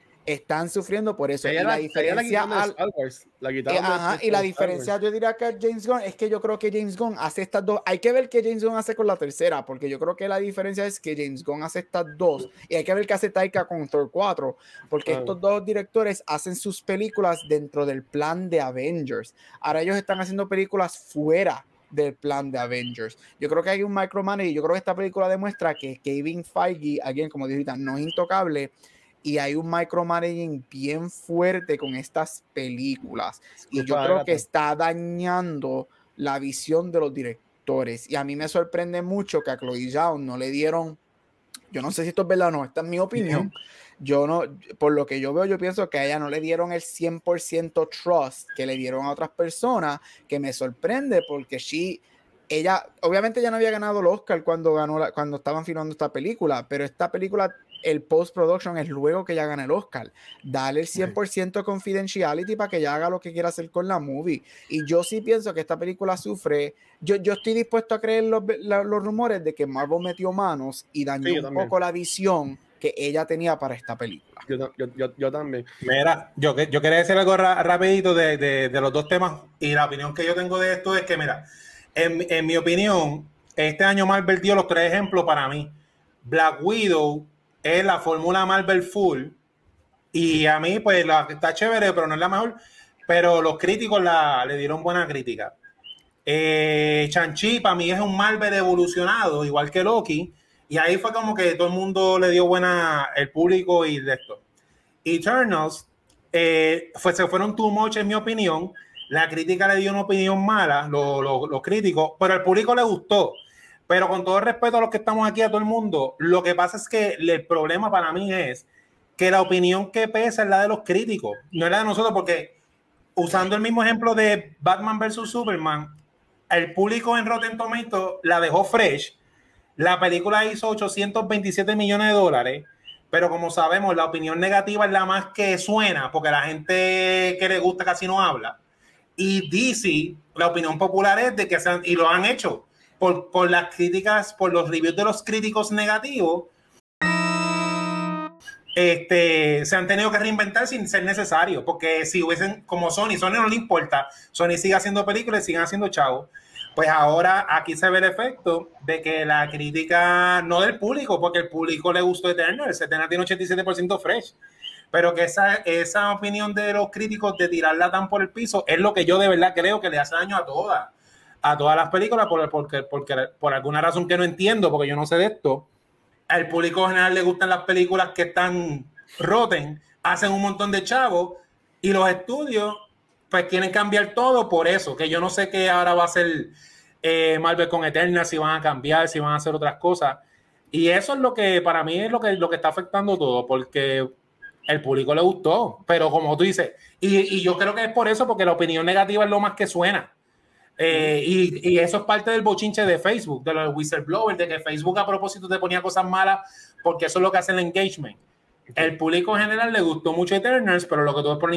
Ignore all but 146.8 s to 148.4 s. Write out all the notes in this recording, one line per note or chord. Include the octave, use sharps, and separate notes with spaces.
F3 D#4 E4 E6 A#6